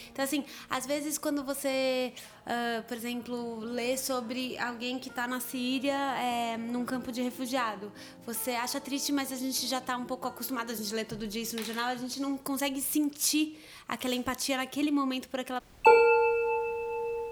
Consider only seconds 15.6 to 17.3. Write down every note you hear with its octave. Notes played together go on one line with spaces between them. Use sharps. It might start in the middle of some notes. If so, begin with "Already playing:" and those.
A#4 A5 E7